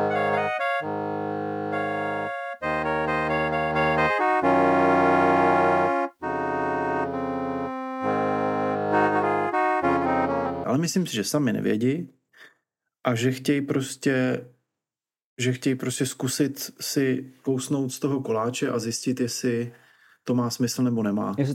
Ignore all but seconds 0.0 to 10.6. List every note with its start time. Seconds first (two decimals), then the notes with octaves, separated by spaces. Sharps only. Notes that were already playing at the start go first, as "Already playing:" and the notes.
Already playing: G#2 D#3
0.10 F#5
0.14 C#5 F5
0.33 F5
0.36 D#5 F#5
0.59 C#5 F5
0.81 G#2 D#3
1.72 C#5 F5
2.62 D#2 D#3 C5 D#5
2.84 A#4 C#5
3.07 C5 D#5
3.29 C#5 F5
3.52 C#5 F5
3.75 C#5 F5
3.97 C5 D#5
4.10 G#4
4.19 D#4 F#4
4.42 F#2 D#3 C#4 F4
6.22 F2 C#3 D#4 F#4
7.12 C4
8.02 G#2 D#3
8.92 D#4 F#4
9.14 F#4
9.22 F4 G#4
9.52 D#4 F#4
9.82 F2 C#3 C#4 F4
10.00 F4
10.05 C4 D#4
10.27 A#3 C#4
10.44 C4